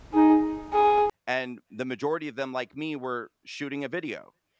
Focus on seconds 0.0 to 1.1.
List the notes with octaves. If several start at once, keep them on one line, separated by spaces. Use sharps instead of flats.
D#4 G#4
G#4